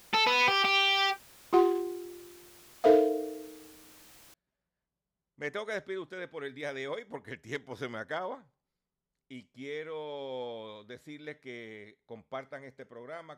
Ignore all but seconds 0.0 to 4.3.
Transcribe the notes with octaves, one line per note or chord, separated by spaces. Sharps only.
A4
B3
G4
G4
F4 G4 F#5 C6
D#4 A4 A#4 C5 E5 F5